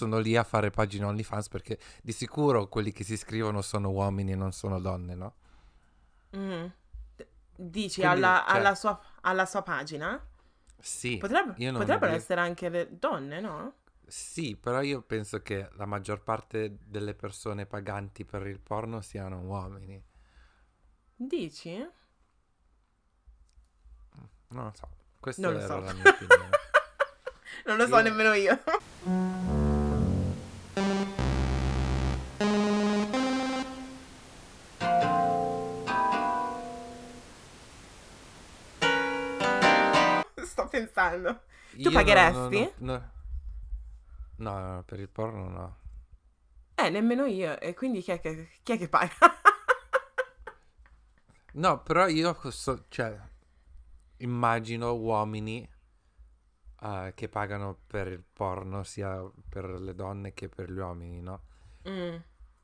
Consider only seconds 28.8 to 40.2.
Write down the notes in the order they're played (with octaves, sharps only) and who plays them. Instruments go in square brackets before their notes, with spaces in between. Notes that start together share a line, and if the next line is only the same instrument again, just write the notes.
[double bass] F#3
D2
F#1
[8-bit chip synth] G3
C2
G#3
C4
[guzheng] F3 A#3 F4 F#5 C6
A#2 D3 F3 C4
A3 B3 D#4 E4 G4 A4
A#3 B3 D4 F#4 B4
[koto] C#4 A#4 B4
G3 B3
A#3 C4 D4 D#4 G4 D5
F3 G3 B3 D#4 G4 B4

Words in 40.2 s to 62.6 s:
Sto pensando. Io pagheresti? No, no, no, no, per il porno no. Eh, nemmeno io. E quindi chi è che, chi è che paga? No, però io so- cioè, immagino uomini eh, che pagano per il porno sia per le donne che per gli uomini, no? Mm.